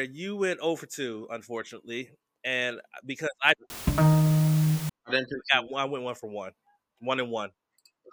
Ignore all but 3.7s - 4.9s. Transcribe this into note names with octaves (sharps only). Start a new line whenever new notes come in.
D3
D#3